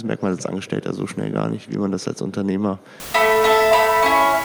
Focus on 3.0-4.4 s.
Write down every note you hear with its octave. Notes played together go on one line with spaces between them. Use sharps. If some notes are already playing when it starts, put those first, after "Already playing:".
A3 B5
E4 A4
A3 B5
C#4 E4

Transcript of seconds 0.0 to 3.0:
Das merkt man als Angestellter so schnell gar nicht, wie man das als Unternehmer